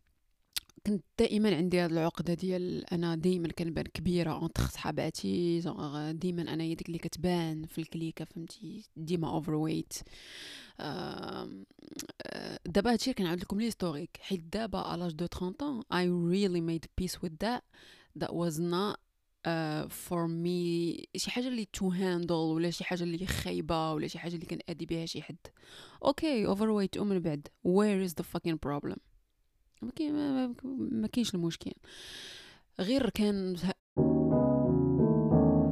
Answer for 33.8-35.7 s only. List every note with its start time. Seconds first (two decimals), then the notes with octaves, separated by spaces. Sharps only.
33.96 D#2 D#3 F#3 C#4
34.31 C#2 C#3 G#3 B3
34.64 E2 C#3 F#3
34.98 D#2 D#3 A3 E4
35.31 E2 D#3 A3 C#4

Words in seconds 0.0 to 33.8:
كنت دائما عندي هاد العقدة ديال أنا دائما كنبان كبيرة entre صحاباتي ديما أنا هي ديك اللي كتبان في ال clique ة فهمتي؟ ديما overweight دابا هادشي كنعاود لكم l'historique حيت دابا على l'âge de 30 I really made peace with that that was not for uh, mais شي حاجة اللي to handle ولا شي حاجة اللي خايبة ولا شي حاجة اللي كنأدي بها شي حد. okay overweight ومن بعد. where is the fucking problem ما كاينش المشكل. غير كان